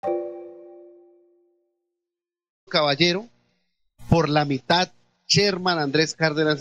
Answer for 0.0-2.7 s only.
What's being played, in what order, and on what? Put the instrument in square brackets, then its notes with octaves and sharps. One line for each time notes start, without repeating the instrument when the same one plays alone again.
[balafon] F4 B4 C5 D5 G5